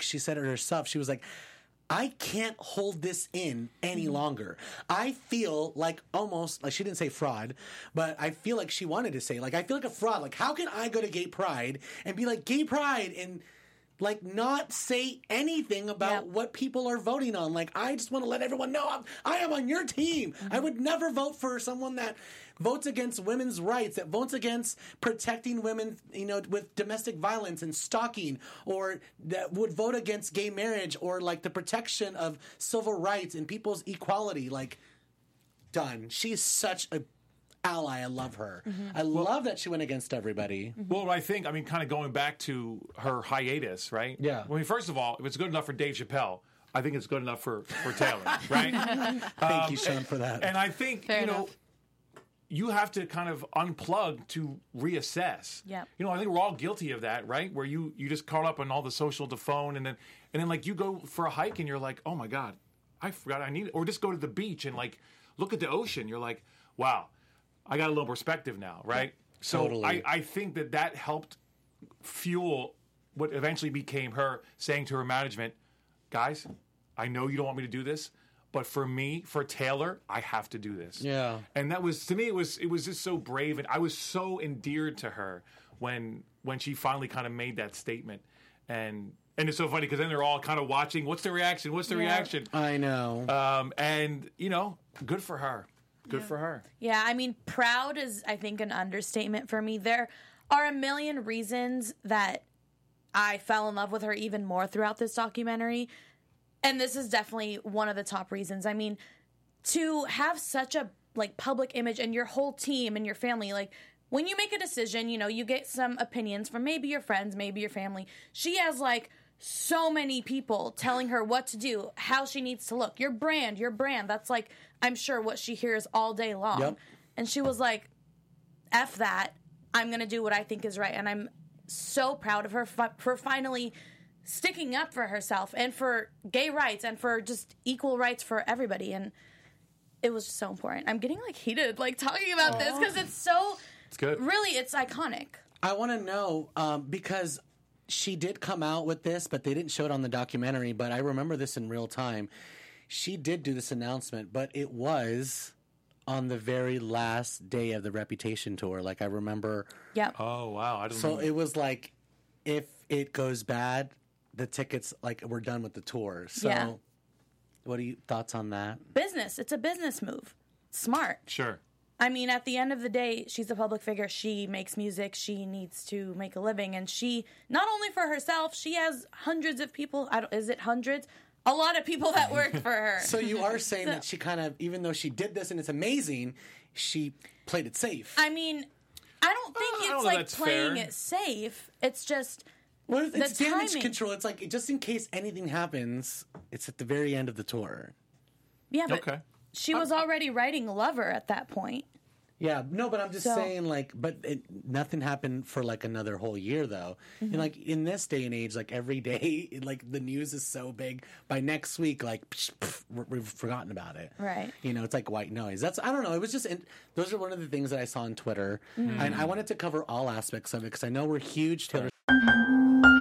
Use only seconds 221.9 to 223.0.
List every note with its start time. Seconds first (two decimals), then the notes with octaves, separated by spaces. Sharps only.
222.09 C4 G6
222.21 A#3
222.28 G6
222.34 A#3
222.46 C4
222.84 F6